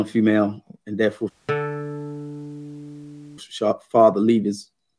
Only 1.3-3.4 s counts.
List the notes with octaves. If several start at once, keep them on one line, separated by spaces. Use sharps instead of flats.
D3 A4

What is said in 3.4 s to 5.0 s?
shall father leave his